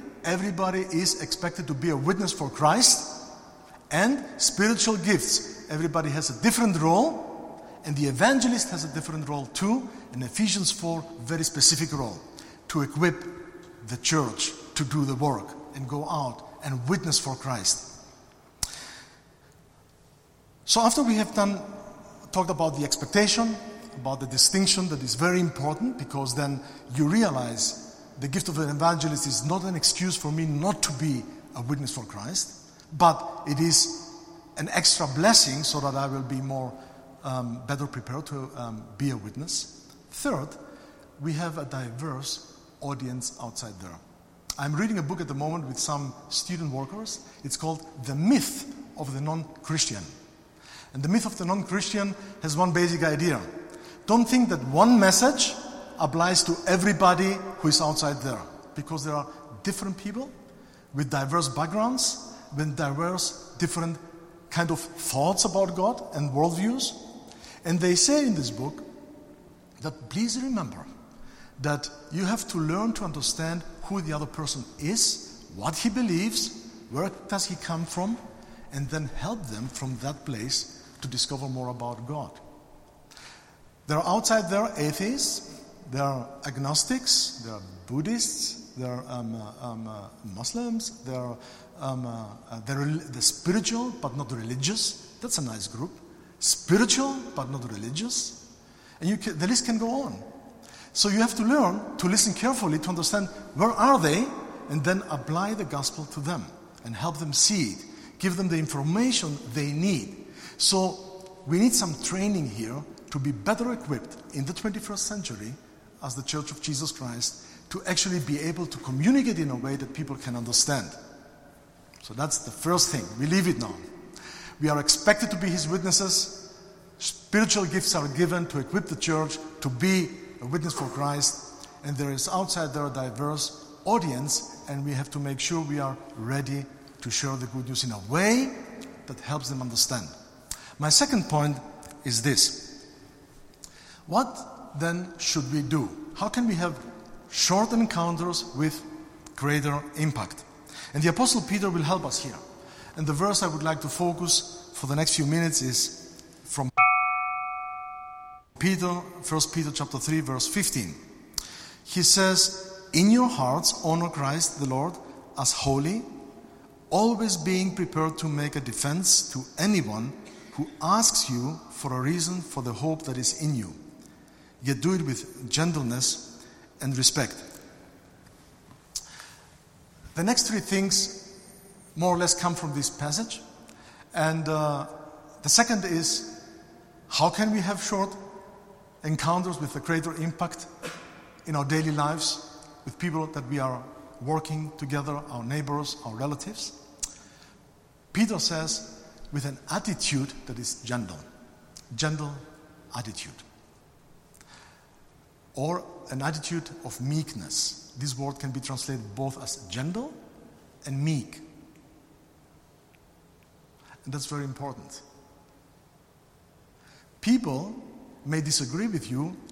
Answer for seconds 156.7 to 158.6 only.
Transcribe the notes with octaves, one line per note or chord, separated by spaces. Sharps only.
F#5 D6 E6 C#7 D#7